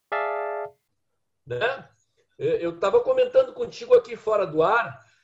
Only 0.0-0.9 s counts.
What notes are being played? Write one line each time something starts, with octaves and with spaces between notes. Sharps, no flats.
G#4 D5 E5 F5 A5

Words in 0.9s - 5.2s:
Né? Eu estava comentando contigo aqui fora do ar,